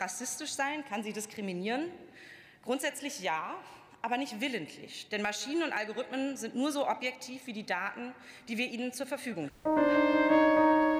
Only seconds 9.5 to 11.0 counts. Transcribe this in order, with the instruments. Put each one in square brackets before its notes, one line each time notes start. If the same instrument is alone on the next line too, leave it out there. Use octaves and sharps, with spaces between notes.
[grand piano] D#4
[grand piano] D4 [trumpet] C5
[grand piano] D#4
D#4
[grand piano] D#4 [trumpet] C#5
[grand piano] D#4